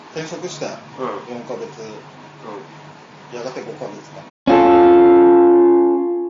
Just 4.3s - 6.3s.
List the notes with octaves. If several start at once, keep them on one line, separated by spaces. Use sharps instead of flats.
C#4 F4 A4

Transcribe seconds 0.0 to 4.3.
転職してうん。4ヶ月。うやがて5ヶ月か。